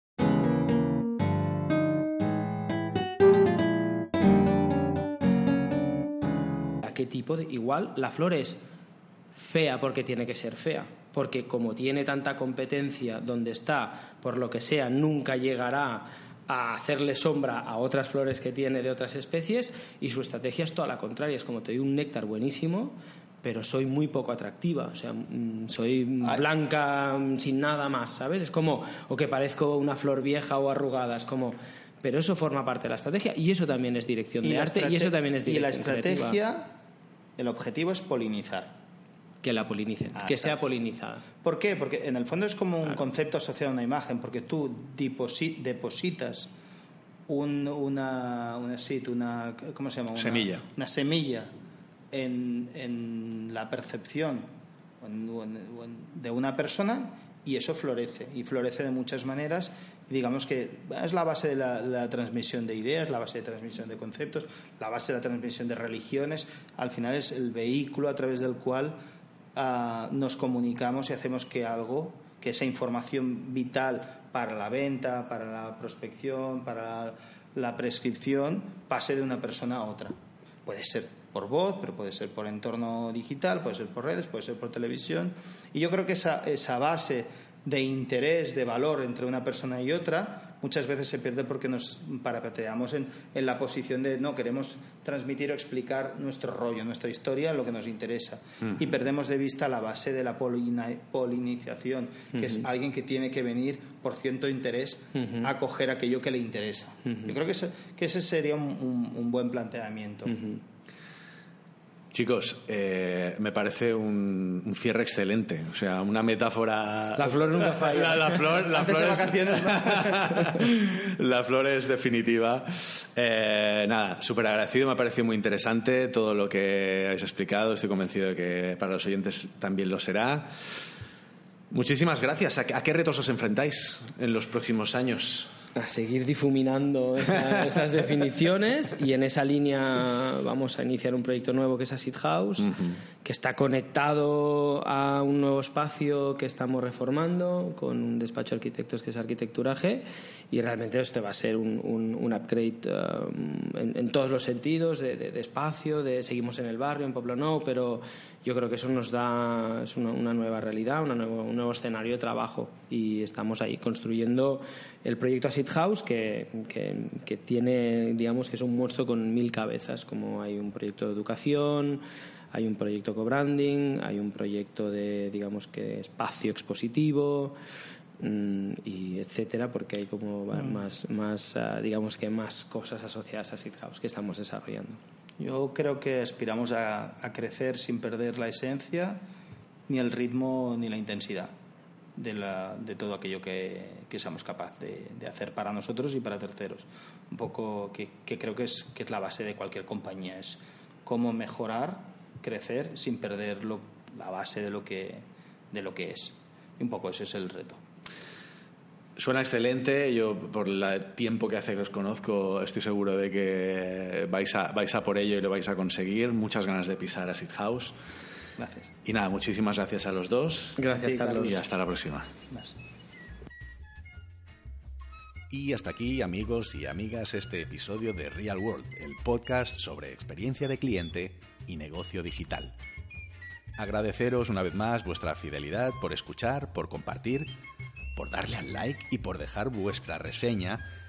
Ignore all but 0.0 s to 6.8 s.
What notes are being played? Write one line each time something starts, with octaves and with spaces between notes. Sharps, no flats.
D#2 C#3 E3 G#3 B3
A#3
A#3
G2 D3 F3 A3
D#4
A2 E3 G#3
E4
F#4
A#2 F3 G#3 G4
G4
F4
E4
E4
F2 D3 G3 A#3 D#4
D4
C#4
D4
D2 C#3 F#3 A#3 C#4
C#4
D4
D2 C#3 E3 G#3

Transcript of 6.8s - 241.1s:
a qué tipo de... Igual la flor es fea porque tiene que ser fea, porque como tiene tanta competencia donde está, por lo que sea, nunca llegará a hacerle sombra a otras flores que tiene de otras especies y su estrategia es toda la contraria, es como te doy un néctar buenísimo, pero soy muy poco atractiva, o sea, mm, soy Ay. blanca mm, sin nada más, ¿sabes? Es como, o que parezco una flor vieja o arrugada, es como... Pero eso forma parte de la estrategia y eso también es dirección de la arte y eso también es Y dirección la creativa. estrategia, el objetivo es polinizar. Que la polinicen, Ah, que sea polinizada. ¿Por qué? Porque en el fondo es como un concepto asociado a una imagen, porque tú depositas un- una, una una, ¿cómo se llama? Una, Semilla. Una semilla en, en la percepción en- en- de una persona y eso florece, y florece de muchas maneras. Y digamos que es la base de la, la transmisión de ideas, la base de transmisión de conceptos, la base de la transmisión de religiones. Al final es el vehículo a través del cual ah, nos comunicamos y hacemos que algo, que esa información vital para la venta, para la prospección, para la prescripción, pase de una persona a otra. Puede ser por voz, pero puede ser por entorno digital, puede ser por redes, puede ser por televisión. Y yo creo que esa, esa base de interés, de valor entre una persona y otra, muchas veces se pierde porque nos parapeteamos en, en la posición de no queremos transmitir o explicar nuestro rollo, nuestra historia, lo que nos interesa. Y perdemos de vista la base de la polinización, que es alguien que tiene que venir por cierto interés a coger aquello que le interesa. Yo creo que, eso- que ese sería un, un- un buen planteamiento. Chicos, eh, me parece un, un cierre excelente. O sea, una metáfora. La flor nunca falla. La, la flor, la flor es- la flor es definitiva. Eh, nada, súper agradecido. Me ha parecido muy interesante todo lo que habéis explicado. Estoy convencido de que para los oyentes también lo será. Muchísimas gracias. ¿A qué- a qué retos os enfrentáis en los próximos años? A seguir difuminando esa- esas definiciones y en esa línea vamos a iniciar un proyecto nuevo que es Acid House, que está conectado a un nuevo espacio que estamos reformando con un despacho de arquitectos que es Arquitecturaje y realmente este va a ser un, un- un upgrade um, en, todos los sentidos, de, de- de espacio, de seguimos en el barrio, en Pueblo Nou, pero yo creo que eso nos da es una, nueva realidad, una nuevo- un nuevo escenario de trabajo. Y estamos ahí construyendo el proyecto Acid House que, que, que tiene, digamos que es un monstruo con mil cabezas, como hay un proyecto de educación, hay un proyecto co-branding, hay un proyecto de, digamos que espacio expositivo y etcétera, porque hay como va- más, más ah, digamos que más cosas asociadas a Acid House que estamos desarrollando. Yo creo que aspiramos a, a crecer sin perder la esencia, ni el ritmo, ni la intensidad. de, la, de todo aquello que, que seamos capaces de, de, hacer para nosotros y para terceros. Un poco que, que creo que es, que es la base de cualquier compañía, es cómo mejorar, crecer sin perder lo, la base de lo, que, de lo que es. Y un poco ese es el reto. Suena excelente. Yo, por el tiempo que hace que os conozco, estoy seguro de que vais a, vais a por ello y lo vais a conseguir. Muchas ganas de pisar a Seed House. Gracias. Y nada, muchísimas gracias a los dos. Gracias, Sí, Carlos. Y hasta la próxima. Más. Y hasta aquí, amigos y amigas, este episodio de Real World, el podcast sobre experiencia de cliente y negocio digital. Agradeceros una vez más vuestra fidelidad por escuchar, por compartir, por darle al like y por dejar vuestra reseña